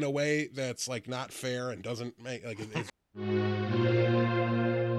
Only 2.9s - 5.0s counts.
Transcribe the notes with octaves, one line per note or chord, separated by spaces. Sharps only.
G#2 F#4
A#2 F4 C5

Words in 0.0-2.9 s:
a way that's like not fair and doesn't make like it's